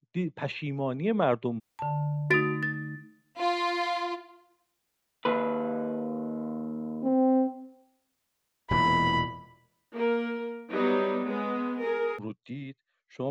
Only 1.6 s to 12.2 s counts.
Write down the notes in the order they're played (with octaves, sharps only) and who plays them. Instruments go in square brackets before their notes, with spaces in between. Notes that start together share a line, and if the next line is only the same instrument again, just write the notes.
[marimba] D3 A5
[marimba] A3 D#4 [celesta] F#4 A6 D7
[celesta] A6
[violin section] F4
[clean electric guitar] D#2 B4
[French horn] C4
[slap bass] E1 A#2 E3 [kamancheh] B5
[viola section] A#3 A#4
F#3 G3 B3 D#4
G#3 B3
G#4 A#4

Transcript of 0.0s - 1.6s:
پشیمانی مردم